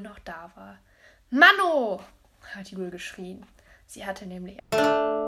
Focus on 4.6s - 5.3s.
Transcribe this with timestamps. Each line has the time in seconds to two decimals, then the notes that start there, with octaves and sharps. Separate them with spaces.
4.72 A3
4.78 D4
4.84 A3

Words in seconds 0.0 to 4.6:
noch da war. Manno! hat Jul geschrien. Sie hatte nämlich